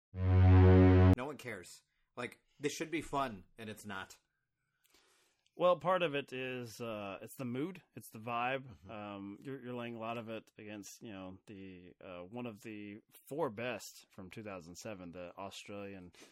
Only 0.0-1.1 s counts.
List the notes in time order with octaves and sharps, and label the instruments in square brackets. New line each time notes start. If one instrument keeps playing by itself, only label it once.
[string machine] F#2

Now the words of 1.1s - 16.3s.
No one cares. Like this should be fun, and it's not. Well, part of it is uh, it's the mood, it's the vibe. Mm-hmm. Um, you're, you're laying a lot of it against you know the uh, one of the four best from 2007 the Australian